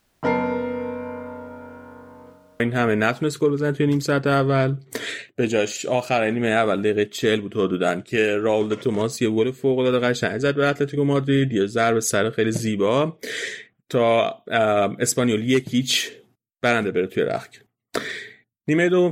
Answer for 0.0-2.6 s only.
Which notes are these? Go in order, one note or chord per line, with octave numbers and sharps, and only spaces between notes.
F#1 B3 A#4 A5 C7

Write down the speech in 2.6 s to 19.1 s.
این همه نتونست گل بزنه توی نیم ساعت اول. به جاش آخر نیمه اول دقیقه 40 بود حدودا که راول توماس یه گل فوق العاده قشنگ زد به اتلتیکو مادرید. یه ضربه سر خیلی زیبا تا اسپانیول یک هیچ برنده بره توی رخ نیمه دوم